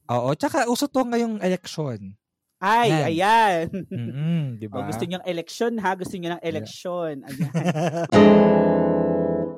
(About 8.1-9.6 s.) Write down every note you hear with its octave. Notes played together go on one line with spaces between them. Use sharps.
F2 E3 G#3 D4 D#5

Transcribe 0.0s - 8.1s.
Oo. Tsaka, uso to ngayong election. Ay, Yan. ayan. Mm-mm, di Oh, ba? gusto niyang election, ha? Gusto niyo ng election. Ayan.